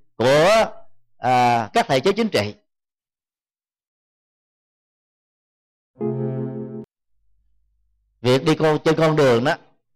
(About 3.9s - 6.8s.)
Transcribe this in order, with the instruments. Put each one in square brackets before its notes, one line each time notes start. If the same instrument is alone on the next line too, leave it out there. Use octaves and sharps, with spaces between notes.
[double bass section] C3 [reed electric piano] A3 F4 G#4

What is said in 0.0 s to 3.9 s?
của à, các thầy chế chính trị.